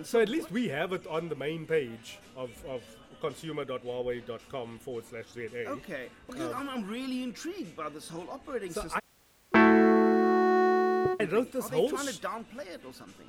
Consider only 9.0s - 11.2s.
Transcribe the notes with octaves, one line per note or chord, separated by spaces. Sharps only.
A3 E4 F#4 A4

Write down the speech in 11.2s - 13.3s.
I wrote this Are they whole trying sh- to downplay it or something?